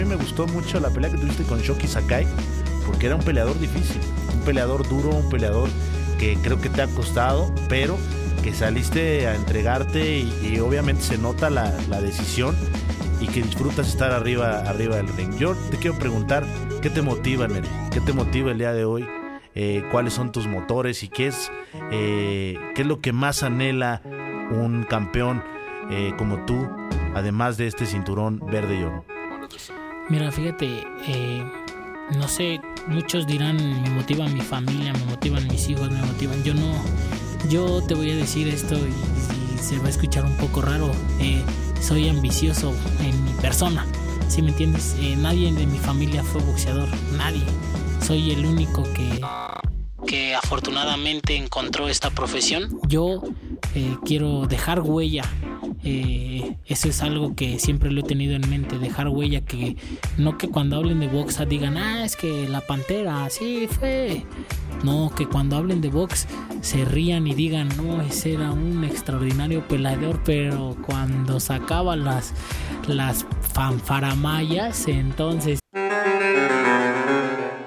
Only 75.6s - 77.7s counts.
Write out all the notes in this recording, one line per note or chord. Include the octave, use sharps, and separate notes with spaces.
G3
G#3
G3
G3
C#3
C3
B2
B2
C3
C#3
C3
B2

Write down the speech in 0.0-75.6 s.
me gustó mucho la pelea que tuviste con Shoki Sakai porque era un peleador difícil, un peleador duro, un peleador que creo que te ha costado, pero que saliste a entregarte y, obviamente se nota la, decisión y que disfrutas estar arriba, arriba del ring. Yo te quiero preguntar, ¿qué te motiva, Neri? ¿Qué te motiva el día de hoy? Eh, ¿Cuáles son tus motores y qué es, eh, qué es lo que más anhela un campeón eh, como tú, además de este cinturón verde y oro? Mira, fíjate, no sé, muchos dirán, me motiva mi familia, me motivan mis hijos, me motivan. Yo no, yo te voy a decir esto y, se va a escuchar un poco raro. Eh, soy ambicioso en mi persona, ¿sí me entiendes? Eh, nadie de mi familia fue boxeador, nadie. Soy el único que, que afortunadamente encontró esta profesión. Yo eh, quiero dejar huella eh, eso es algo que siempre lo he tenido en mente, dejar huella que no que cuando hablen de box digan, ah, es que la pantera, así fue. No, que cuando hablen de box se rían y digan, no, ese era un extraordinario peleador, pero cuando sacaba las, las fanfaramayas, entonces